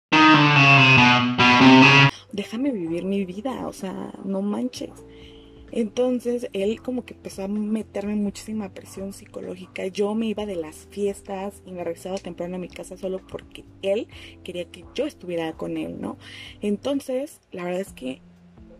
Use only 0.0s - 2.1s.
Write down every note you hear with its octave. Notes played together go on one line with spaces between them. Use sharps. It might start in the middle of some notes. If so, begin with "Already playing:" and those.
D#3
D3
C#3
C3
B2
B2
C3
C#3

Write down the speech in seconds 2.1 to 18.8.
déjame vivir mi vida, o sea, no manches. Entonces él como que empezó a meterme muchísima presión psicológica. Yo me iba de las fiestas y me regresaba temprano a mi casa solo porque él quería que yo estuviera con él, ¿no? Entonces, la verdad es que